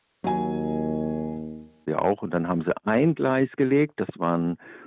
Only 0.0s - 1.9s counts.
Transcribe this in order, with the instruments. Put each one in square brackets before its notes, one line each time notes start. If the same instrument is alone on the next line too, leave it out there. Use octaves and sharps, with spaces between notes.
[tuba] D#2 [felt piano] F#3 G#5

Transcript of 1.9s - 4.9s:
wir auch. Und dann haben sie ein Gleis gelegt, das waren